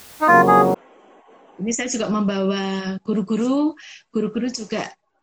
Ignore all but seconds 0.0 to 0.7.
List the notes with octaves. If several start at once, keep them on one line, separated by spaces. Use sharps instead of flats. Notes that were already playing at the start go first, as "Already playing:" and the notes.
D#4
F2 C#3 F#3 A#3 F4
G#4